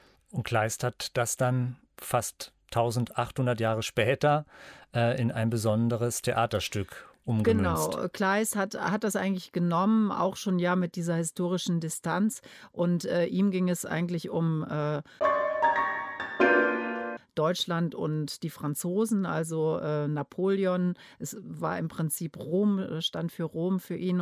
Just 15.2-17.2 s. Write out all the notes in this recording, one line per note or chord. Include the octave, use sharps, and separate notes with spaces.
D5 D#5 C6 C#6 A6
A#5 G#6 A6
C#6 A#6
A6
A#3 D4 F4 B4 G6 D#7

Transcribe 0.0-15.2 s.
Und Kleist hat das dann fast 1800 Jahre später äh, in ein besonderes Theaterstück umgemünzt. Genau, Kleist hat, hat das eigentlich genommen, auch schon ja mit dieser historischen Distanz. Und äh, ihm ging es eigentlich um äh,